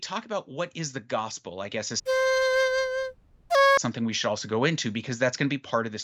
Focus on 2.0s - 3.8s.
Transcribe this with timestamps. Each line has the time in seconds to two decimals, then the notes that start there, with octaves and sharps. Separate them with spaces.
2.06 C5
3.51 F5
3.55 C#5